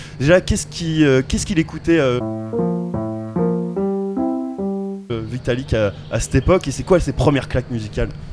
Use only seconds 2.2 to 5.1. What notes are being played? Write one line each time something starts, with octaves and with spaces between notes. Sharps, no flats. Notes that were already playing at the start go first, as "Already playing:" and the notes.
Already playing: A2
A#3
F3
A2
F3 A#3
G3
C4 E4
G3